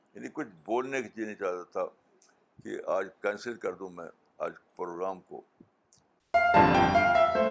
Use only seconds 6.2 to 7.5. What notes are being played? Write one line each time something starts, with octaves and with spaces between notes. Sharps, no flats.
F5
G1 F2 D3 G3 A5
G5
F5
E5
A3 C5